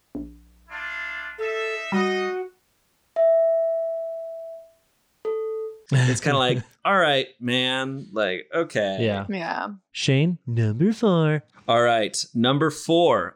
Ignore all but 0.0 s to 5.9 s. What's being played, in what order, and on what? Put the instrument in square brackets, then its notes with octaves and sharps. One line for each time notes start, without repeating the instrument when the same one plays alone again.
[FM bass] A#1
[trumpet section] D4 E4 F4
[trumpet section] D#4 E5 [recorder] A4
[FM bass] G3 [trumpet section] D#4 D#5 [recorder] F#4
[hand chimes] E5
A4